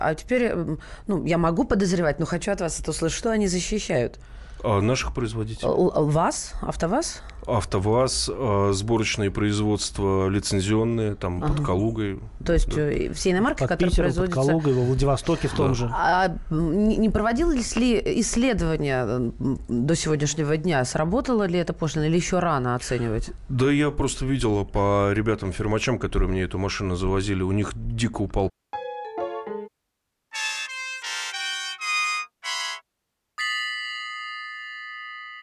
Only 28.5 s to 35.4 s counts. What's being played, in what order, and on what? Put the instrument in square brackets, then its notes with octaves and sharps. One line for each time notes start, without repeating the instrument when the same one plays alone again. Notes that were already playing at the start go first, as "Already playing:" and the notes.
[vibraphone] B4 C5 [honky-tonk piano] G#5
[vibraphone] A4 A5
[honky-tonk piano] F4 C#5
G#3
[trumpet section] C4 D#4 C5 C#5 A5
C5
D4 F4 G4 A4 A#4 C5
F#4 G5
A#3 F#4 C6 D#6
G#4 C#5 E5 F#5 B5 C6
[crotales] D#6 A6 B6 C7 F#7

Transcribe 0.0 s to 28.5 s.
А, а теперь, ну, я могу подозревать, но хочу от вас это услышать, что они защищают? А, наших производителей. Вас? АвтоВАЗ? АвтоВАЗ, э, сборочные производства лицензионные, там ага. под Калугой. То есть да. Э, все иномарки, под которые Питером, производятся... под Калугой, во Владивостоке в том да. же. А не проводилось ли исследование до сегодняшнего дня? Сработало ли это пошлина или еще рано оценивать? Да я просто видел по ребятам-фермачам, которые мне эту машину завозили, у них дико упал